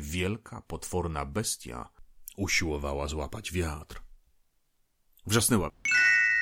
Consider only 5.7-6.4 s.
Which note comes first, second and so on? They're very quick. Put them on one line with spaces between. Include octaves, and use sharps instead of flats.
C#7 E7 F#6 B6 A#6